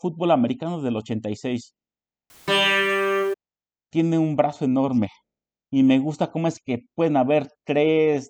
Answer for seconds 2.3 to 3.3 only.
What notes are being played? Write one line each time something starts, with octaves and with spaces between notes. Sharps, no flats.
G3